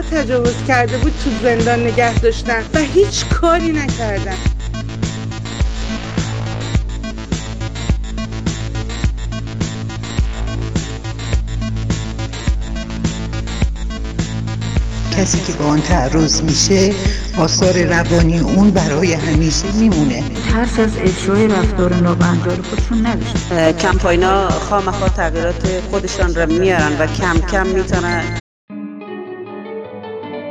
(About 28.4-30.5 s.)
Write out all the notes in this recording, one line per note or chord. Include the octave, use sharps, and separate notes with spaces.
G#3 D4
G#4
A2 F#4
F#4
G#3 D4 G#4
A4
G#2 B4
A4
E3 B3 D4 A4
D5